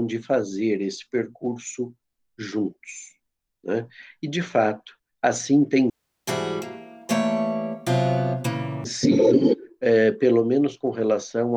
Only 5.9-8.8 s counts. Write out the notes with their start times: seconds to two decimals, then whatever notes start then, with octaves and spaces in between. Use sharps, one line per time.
6.27 G#2 E3 G3 F#4 G#4
6.62 A#3
7.09 E3 G3 A3 A#3 C#5
7.86 D#2 C3 F#3 B3 F4 C#5
8.44 A#2 C#3 E3 A#3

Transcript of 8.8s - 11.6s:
sido, é, pelo menos com relação